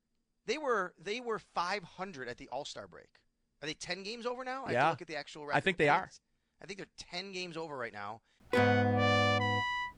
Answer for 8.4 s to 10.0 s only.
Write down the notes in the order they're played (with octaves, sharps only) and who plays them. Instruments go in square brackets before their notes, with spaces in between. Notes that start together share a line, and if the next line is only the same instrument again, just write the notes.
[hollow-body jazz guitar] G#2 B3 B4 [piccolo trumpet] F#5
[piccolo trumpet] D5
B5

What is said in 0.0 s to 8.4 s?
They were they were 500 at the All Star break. Are they 10 games over now? I have Yeah. to look at the actual record. I think they are. I think they're 10 games over right now,